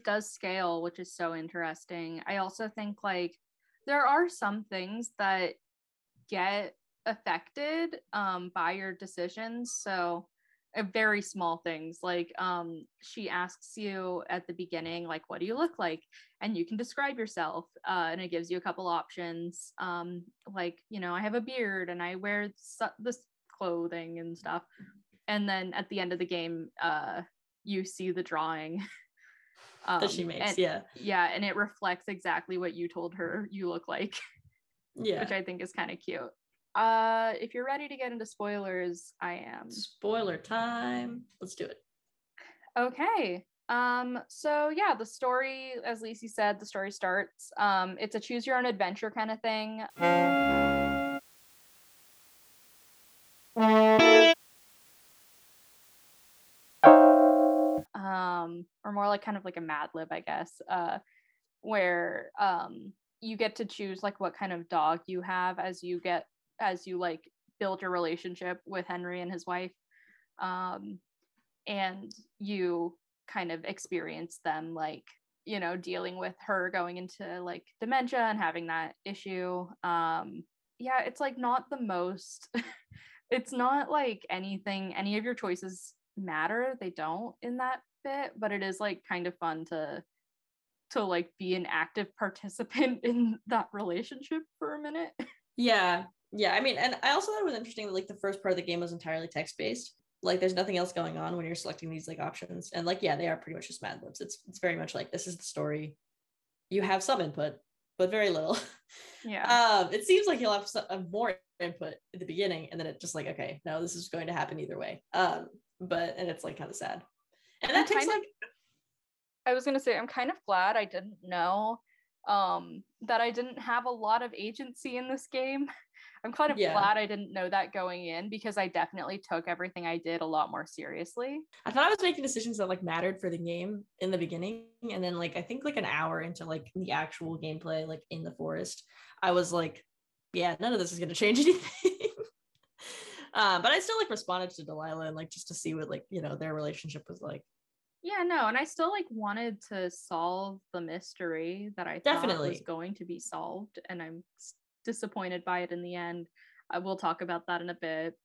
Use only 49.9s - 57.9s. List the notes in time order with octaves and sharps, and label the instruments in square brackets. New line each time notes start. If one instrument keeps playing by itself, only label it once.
[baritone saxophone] F3 [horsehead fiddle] C#4 F5
[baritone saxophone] C#2
[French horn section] A3
[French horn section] A#3 F#4 A4 [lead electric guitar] E4
[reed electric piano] D#4 C5 C#5 E5 F5 G5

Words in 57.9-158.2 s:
um or more like kind of like a mad lib i guess uh where um you get to choose like what kind of dog you have as you get as you like build your relationship with henry and his wife um and you kind of experience them like you know dealing with her going into like dementia and having that issue. Um yeah it's like not the most it's not like anything any of your choices matter. They don't in that bit but it is like kind of fun to to like be an active participant in that relationship for a minute. Yeah. Yeah. I mean, and I also thought it was interesting that like the first part of the game was entirely text based. Like there's nothing else going on when you're selecting these like options. And like, yeah, they are pretty much just Mad Libs. It's it's very much like this is the story. You have some input, but very little. yeah um, it seems like you'll have some, uh, more input at the beginning, and then it just like, okay, no, this is going to happen either way. Um, but and it's like kind of sad. And that I'm takes like of- I was gonna say I'm kind of glad I didn't know um that I didn't have a lot of agency in this game. I'm kind of Yeah. glad I didn't know that going in because I definitely took everything I did a lot more seriously. I thought I was making decisions that like mattered for the game in the beginning, and then like I think like an hour into like the actual gameplay, like in the forest, I was like, yeah, none of this is going to change anything. uh, but I still like responded to Delilah and like just to see what like you know their relationship was like. Yeah, no, and I still like wanted to solve the mystery that I thought Definitely. was going to be solved, and I'm disappointed by it in the end. I will talk about that in a bit,